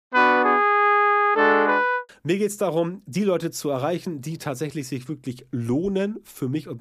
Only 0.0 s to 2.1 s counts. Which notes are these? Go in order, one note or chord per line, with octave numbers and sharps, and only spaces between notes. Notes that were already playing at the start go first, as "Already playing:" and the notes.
B3 D4 F#4 B4
G#4
G#3 D4 F#4 A4
B4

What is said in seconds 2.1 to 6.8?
Mir geht's darum, die Leute zu erreichen, die tatsächlich sich wirklich lohnen für mich und